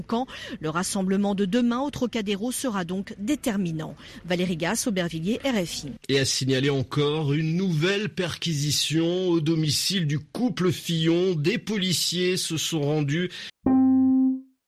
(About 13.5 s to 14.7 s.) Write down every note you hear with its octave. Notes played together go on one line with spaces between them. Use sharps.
G2 C4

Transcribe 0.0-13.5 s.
camp. Le rassemblement de demain au Trocadéro sera donc déterminant. Valérie Gasse, Aubervilliers, RFI. Et à signaler encore une nouvelle perquisition au domicile du couple Fillon. Des policiers se sont rendus